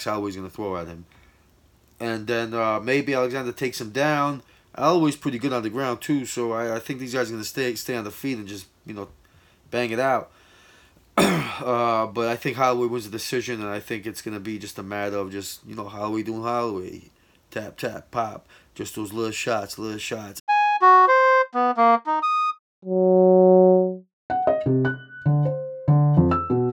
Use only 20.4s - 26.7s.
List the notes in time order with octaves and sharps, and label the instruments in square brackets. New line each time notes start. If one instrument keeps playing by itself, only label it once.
[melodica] G#5
F#4
C5
B3
A#3
D#4
D#6
[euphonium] F#3
[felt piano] F#5
D#5
C3
F#6
D3
C5
D3
F2
E6
B2